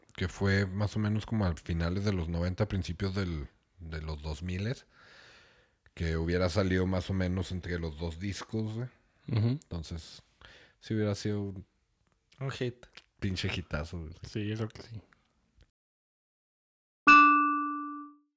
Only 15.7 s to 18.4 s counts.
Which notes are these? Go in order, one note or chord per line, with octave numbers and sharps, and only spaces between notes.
D4 D6 F#6 E7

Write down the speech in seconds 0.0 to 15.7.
que fue más o menos como a finales de los 90, principios del, de los 2000 que hubiera salido más o menos entre los dos discos, güey. Entonces, sí hubiera sido un Un hit. pinche hitazo, güey. Sí, yo creo que sí.